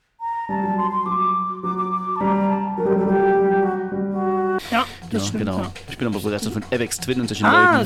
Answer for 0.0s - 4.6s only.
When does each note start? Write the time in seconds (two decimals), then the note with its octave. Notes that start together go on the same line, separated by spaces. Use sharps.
0.21 A#5
0.49 G3 A5
0.63 F#3
0.78 C6
0.91 C6
1.06 F#3 D6
1.63 F#3 D6
1.78 D6
1.92 D6
2.16 A5
2.21 G3 A#5
2.49 A5
2.78 F#3 A#4
2.85 G3 G4
2.93 F#3 A#4
2.97 G3 A4
3.06 F#3 G4
3.35 G3
3.49 F#3
3.63 F#4
3.92 G3
4.11 F#4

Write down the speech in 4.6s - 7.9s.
ja, das ja, stimmt. genau. Ja. Ich bin aber begeistert von Avex Twin und solchen Ah, Leuten.